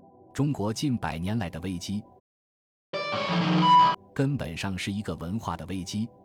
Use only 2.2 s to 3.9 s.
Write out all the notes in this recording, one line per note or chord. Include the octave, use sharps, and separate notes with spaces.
D5
G#2 C#5
F2 E3
D#3 F3
B5
C2